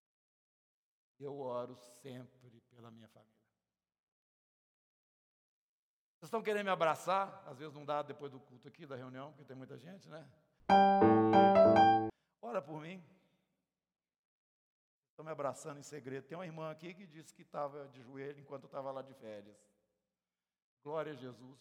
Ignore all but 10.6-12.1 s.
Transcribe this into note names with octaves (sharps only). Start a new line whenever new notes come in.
G3 G5
A2
G3 G5
E5
A2
G5